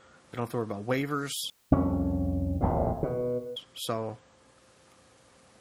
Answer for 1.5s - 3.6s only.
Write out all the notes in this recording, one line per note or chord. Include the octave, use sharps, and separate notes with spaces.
C2 F2 C#4
D#1 A#1 F2 A2
B2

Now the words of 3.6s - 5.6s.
So,